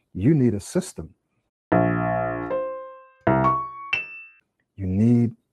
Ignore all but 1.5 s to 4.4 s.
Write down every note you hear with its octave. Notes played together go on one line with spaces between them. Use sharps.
A#1
C5
C2
C#6
E7